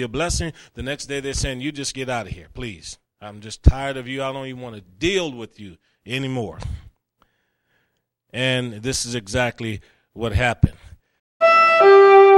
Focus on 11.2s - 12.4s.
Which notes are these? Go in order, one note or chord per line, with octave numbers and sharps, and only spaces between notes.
E5
G4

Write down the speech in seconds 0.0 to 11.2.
a blessing. The next day they're saying you just get out of here, please. I'm just tired of you. I don't even want to deal with you anymore. And this is exactly what happened.